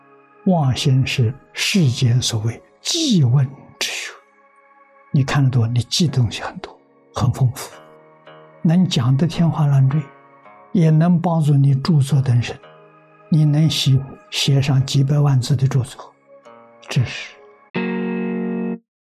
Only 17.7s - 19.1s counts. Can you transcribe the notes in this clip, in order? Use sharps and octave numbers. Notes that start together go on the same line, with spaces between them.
F#3 A#3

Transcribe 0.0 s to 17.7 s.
妄心是世间所谓记问之学。你看得多，你记的东西很多，很丰富，能讲得天花乱坠，也能帮助你著作登身。你能写写上几百万字的著作，知识